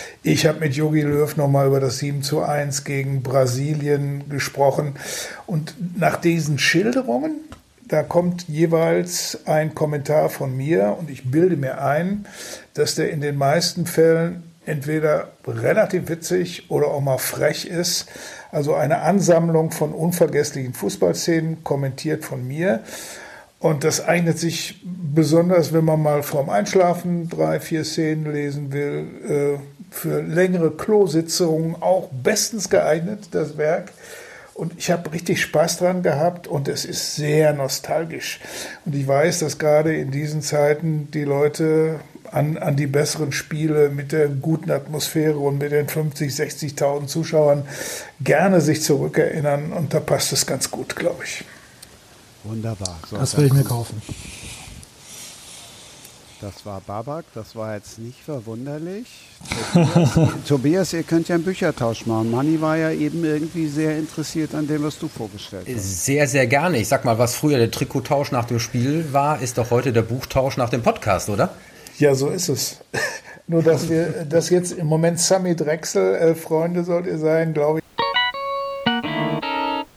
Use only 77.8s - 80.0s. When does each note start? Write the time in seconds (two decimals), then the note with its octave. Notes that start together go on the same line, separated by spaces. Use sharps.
77.99 A#4 C#5
78.14 F#5 B5
78.34 C#5
78.86 A#3 F#5
79.04 D3 D#3 A3 A#3 E4
79.42 C#4 D#4 A4 A#4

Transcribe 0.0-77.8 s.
Ich habe mit Jogi Löw nochmal über das 7 zu 1 gegen Brasilien gesprochen. Und nach diesen Schilderungen da kommt jeweils ein Kommentar von mir und ich bilde mir ein, dass der in den meisten Fällen entweder relativ witzig oder auch mal frech ist. Also eine Ansammlung von unvergesslichen Fußballszenen, kommentiert von mir. Und das eignet sich besonders, wenn man mal vorm Einschlafen drei, vier Szenen lesen will, äh, für längere Klositzungen auch bestens geeignet, das Werk. Und ich habe richtig Spaß dran gehabt und es ist sehr nostalgisch. Und ich weiß, dass gerade in diesen Zeiten die Leute an, an die besseren Spiele mit der guten Atmosphäre und mit den 50, 60.000 Zuschauern gerne sich zurückerinnern. Und da passt es ganz gut, glaube ich. Wunderbar. So, das will ich mir kaufen. Das war Babak, das war jetzt nicht verwunderlich. Tobias, Tobias, ihr könnt ja einen Büchertausch machen. Manni war ja eben irgendwie sehr interessiert an dem, was du vorgestellt hast. Sehr, sehr gerne. Ich sag mal, was früher der Trikottausch nach dem Spiel war, ist doch heute der Buchtausch nach dem Podcast, oder? Ja, so ist es. Nur, dass wir, dass jetzt im Moment Sammy Drechsel, äh, Freunde sollt ihr sein, glaube